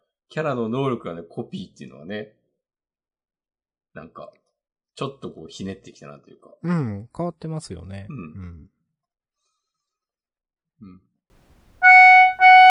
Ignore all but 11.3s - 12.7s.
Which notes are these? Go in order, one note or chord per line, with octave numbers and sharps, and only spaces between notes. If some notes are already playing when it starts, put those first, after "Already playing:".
F#5
F#5